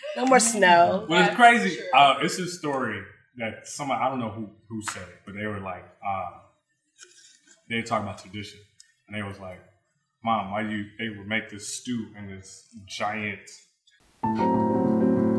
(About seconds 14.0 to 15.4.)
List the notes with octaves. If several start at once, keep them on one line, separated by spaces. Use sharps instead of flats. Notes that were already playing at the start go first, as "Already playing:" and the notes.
A2 A5
F#3 C4 A#5
A2 A#5
F#3 C4
A2
F#3 C4
A2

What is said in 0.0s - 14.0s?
no more snow. Well, it's crazy. Uh, it's a story that somebody I don't know who who said it, but they were like, um, they were talking about tradition, and they was like, "Mom, why you?" They would make this stew in this giant,